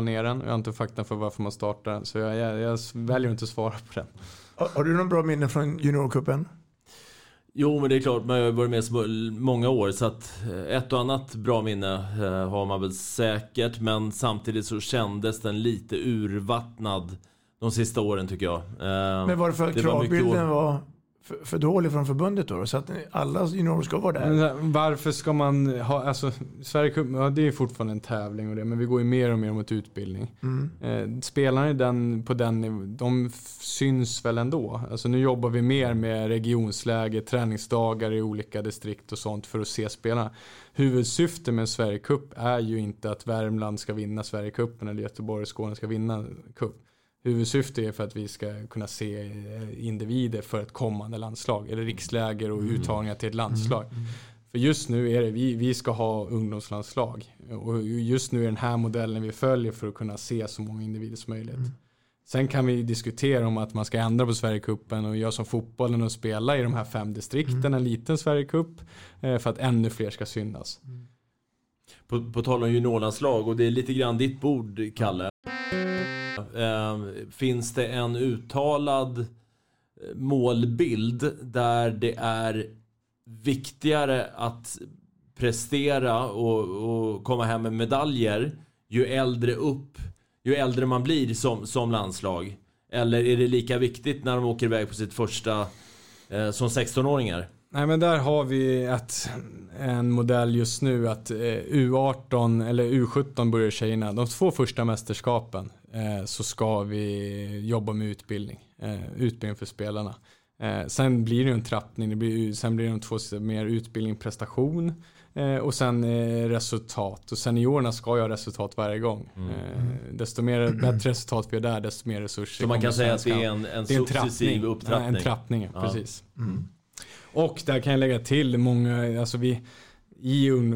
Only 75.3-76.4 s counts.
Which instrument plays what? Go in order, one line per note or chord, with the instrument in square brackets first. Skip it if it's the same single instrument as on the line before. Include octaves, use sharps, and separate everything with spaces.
[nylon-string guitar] B3 [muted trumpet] C4
[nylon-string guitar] F#3
[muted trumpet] C4
[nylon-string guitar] C3